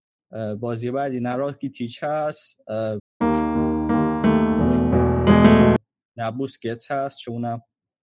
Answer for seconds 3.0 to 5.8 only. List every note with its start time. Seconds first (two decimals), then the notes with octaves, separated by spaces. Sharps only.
3.20 D#2 D#3 A#3
3.55 D#2 D#3
3.89 D#2 D#3 A#3
4.24 D#2 D#3 A3
4.58 E1 E2 B2
4.92 E1 E2 B2
5.27 E1 E2 B2 G#3
5.44 A3
5.60 B2